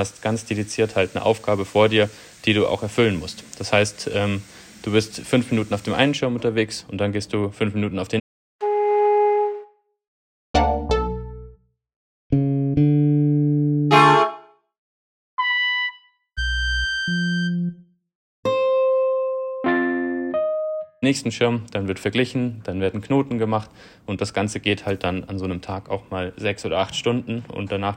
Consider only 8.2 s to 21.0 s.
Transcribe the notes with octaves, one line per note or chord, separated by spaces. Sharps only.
G#4
D2 A#3 D4 F#5
B1 A4
C#3
D3
A3 F4 G#4
B5
B1 G6
F3
C5
C4 F4 A6
D#5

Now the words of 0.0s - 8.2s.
hast ganz dediziert halt eine Aufgabe vor dir, die du auch erfüllen musst. Das heißt, ähm, du bist fünf Minuten auf dem einen Schirm unterwegs und dann gehst du fünf Minuten auf den